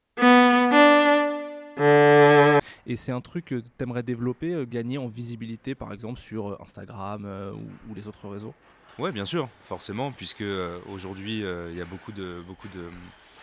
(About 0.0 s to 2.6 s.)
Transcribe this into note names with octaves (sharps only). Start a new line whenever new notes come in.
B3
D4
D3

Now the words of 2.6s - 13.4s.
Et c'est un truc que t'aimerais développer, gagner en visibilité par exemple sur Instagram ou, ou les autres réseaux? Ouais, bien sûr, forcément, puisque aujourd'hui il y a beaucoup de beaucoup de